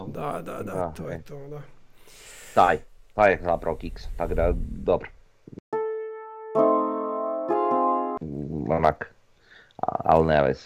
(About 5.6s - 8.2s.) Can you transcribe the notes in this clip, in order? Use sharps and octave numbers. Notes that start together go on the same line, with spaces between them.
A4
A3 C4 D#4
F4 G#4 F5
C4